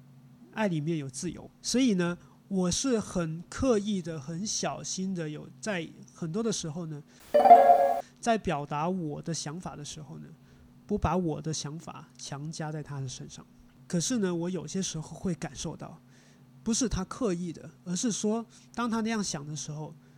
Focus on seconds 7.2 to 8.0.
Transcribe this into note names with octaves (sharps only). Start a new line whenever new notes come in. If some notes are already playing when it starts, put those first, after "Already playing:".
D5
F#5
G5
F5
C#5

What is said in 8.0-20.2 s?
在表达我的想法的时候呢，不把我的想法强加在他的身上。可是呢，我有些时候会感受到，不是他刻意的，而是说，当他那样想的时候，